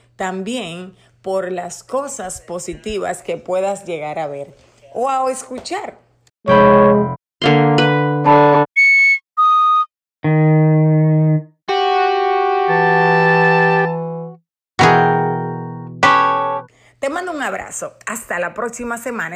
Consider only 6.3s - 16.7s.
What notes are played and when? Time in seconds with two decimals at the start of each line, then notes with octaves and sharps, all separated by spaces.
6.47 F1 G#3 C#5 G5 B5
7.42 D3 A#3 C6
7.78 B4
8.26 D3 A5 B5
8.77 C#7
9.38 D#6
10.24 D#3
11.69 F#4 G4
12.69 E3 A5
14.79 B2 E3 F#4 G#4 A#4 G5
16.03 C#4 G4 A4 B4 C#5